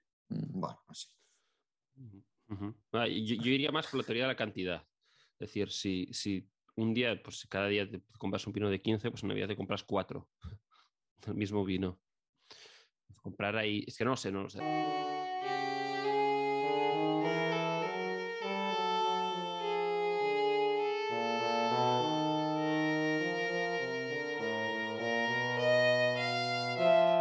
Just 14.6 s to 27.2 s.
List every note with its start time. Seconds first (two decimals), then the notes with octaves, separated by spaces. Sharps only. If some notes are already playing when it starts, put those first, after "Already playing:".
Already playing: D#3 F#4
14.83 D3
15.43 C#3 G4
16.03 G#4
16.63 D3
16.93 D#3
17.22 E3 A#4
17.52 A4
17.82 F#3 A#4
18.42 G3 A4
18.72 F#3
19.01 F#3
19.31 F3
19.61 G#4
20.21 D3
20.81 A4
21.10 A#2
21.40 A#2
21.70 B2
22.00 D#3
22.59 A#4
23.20 F3
23.49 F3
23.79 C3
24.09 D3
24.39 A2 A#4
24.69 A2
24.99 A#2 A#4
25.28 B2
25.58 D#5
26.18 F5
26.77 F3 E5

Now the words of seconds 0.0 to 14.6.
Mm, Bueno, no sé. Ah, yo, yo iría más por la teoría de la cantidad. Es decir, si, si un día, pues si cada día te compras un vino de 15, pues en Navidad te compras cuatro del mismo vino. Comprar ahí, es que no sé, no lo sé.